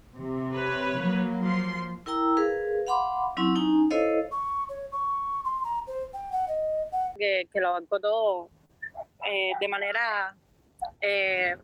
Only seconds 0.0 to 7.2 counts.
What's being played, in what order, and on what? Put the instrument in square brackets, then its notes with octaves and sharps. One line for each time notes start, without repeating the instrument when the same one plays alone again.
[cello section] C3
[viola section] B4 C#5
[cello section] F#3 A#3
[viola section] F3 C6
[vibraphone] E4 A#4 G5 A#5 E6
G#4 A#4 B4 F5
F5 F#5 B5 C6 D6
F#3 C4 C#4 E4
C#4 D#4 G#5 A#5
E4 A4 C5 C#5 D#5 F5
[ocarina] C#6
C#5
C#6
C6
A#5
C5
G5
F#5
D#5
F#5